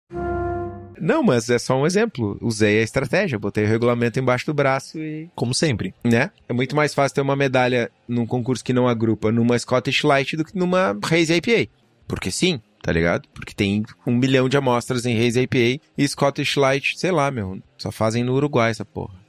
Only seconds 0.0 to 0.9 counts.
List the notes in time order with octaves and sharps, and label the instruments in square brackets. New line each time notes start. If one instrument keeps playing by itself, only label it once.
[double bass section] C#2 G2 E3 [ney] F4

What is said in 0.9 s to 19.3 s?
Não, mas é só um exemplo. Usei a estratégia, botei o regulamento embaixo do braço e. Como sempre. Né? É muito mais fácil ter uma medalha num concurso que não agrupa numa Scottish Light do que numa Haze IPA. Porque sim, tá ligado? Porque tem um milhão de amostras em Haze IPA e Scottish Light, sei lá, meu, só fazem no Uruguai essa porra.